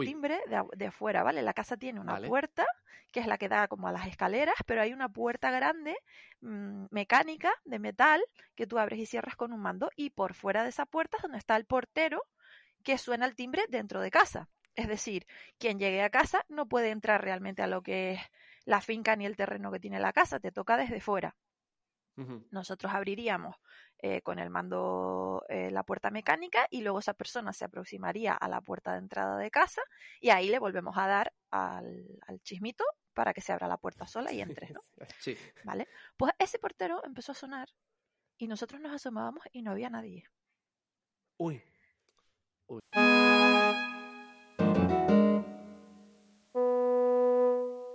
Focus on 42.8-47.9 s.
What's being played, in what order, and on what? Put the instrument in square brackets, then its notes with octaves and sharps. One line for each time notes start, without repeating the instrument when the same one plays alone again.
[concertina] G#3 [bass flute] B3 [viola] G#5
[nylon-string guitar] G#2 D#3 F3 A#3 D4
F#2 A#2 E3 A3 A#3 C4
E2 E4 F#4
G#3 D4 A#4
[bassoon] B3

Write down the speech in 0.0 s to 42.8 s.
timbre de, afuera, ¿vale? La casa tiene una Vale. puerta, que es la que da como a las escaleras, pero hay una puerta grande, mm, mecánica, de metal, que tú abres y cierras con un mando, y por fuera de esa puerta es donde está el portero, que suena el timbre dentro de casa. Es decir, quien llegue a casa no puede entrar realmente a lo que es la finca ni el terreno que tiene la casa, te toca desde fuera Nosotros abriríamos eh, con el mando eh, la puerta mecánica y luego esa persona se aproximaría a la puerta de entrada de casa y ahí le volvemos a dar al, al chismito para que se abra la puerta sola y entre, ¿no? Sí. ¿Vale? Pues ese portero empezó a sonar y nosotros nos asomábamos y no había nadie. Uy, Uy.